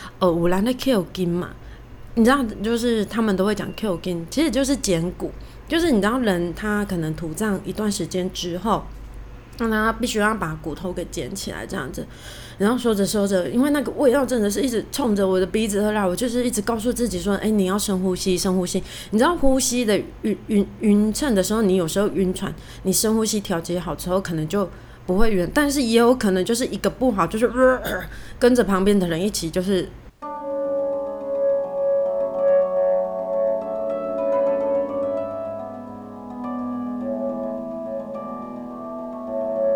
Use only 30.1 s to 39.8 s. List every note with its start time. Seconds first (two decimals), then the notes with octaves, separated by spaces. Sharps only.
30.22 G#3 D4
30.36 C#3
30.50 G#3
30.64 F#2
30.79 G#3
30.93 G#3
31.07 G#3
31.21 C#3
31.35 C#3
31.49 C#3
31.64 F#3
31.77 F#3
31.91 A3
32.06 F#3
32.20 C#3
32.34 F#3 D5
32.48 F#3 C#5
32.62 A3
32.76 F#3
32.91 F#3
33.05 A3
33.19 C#3
33.33 A3
33.47 C#3
33.61 D3 E5
33.75 F#2
33.90 F#2 E5
34.04 F#2
34.18 F#2 B4
34.32 D3 B4
34.46 F#2 A4
34.60 F#2 A4
34.75 F#3 C#5
34.89 G#2 D5
35.03 G#2 E5
35.17 G#2 E5
35.31 G#2
35.45 G#2
35.59 B3
35.74 B3
35.87 G#2
36.02 G#3
36.16 B3
36.30 B3
36.44 G#3 D5
36.59 G#2
36.72 G#2
36.86 G#3
37.01 A2
37.15 A2
37.29 E3
37.43 G#3
37.57 E3
37.71 E3
37.86 A2
38.00 G#3
38.14 B2 D5
38.28 B2
38.42 B2
38.56 B2
38.70 A3
38.85 B2
38.99 B2
39.12 A3
39.27 A2
39.41 F#3
39.56 F#3